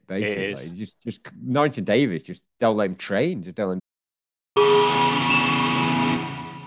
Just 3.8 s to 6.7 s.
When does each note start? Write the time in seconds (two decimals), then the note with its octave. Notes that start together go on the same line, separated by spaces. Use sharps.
4.57 E2 C#3 G#4
5.30 E7 F7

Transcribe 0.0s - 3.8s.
Basically, it just just Norrington Davis, just don't let him train, just don't let him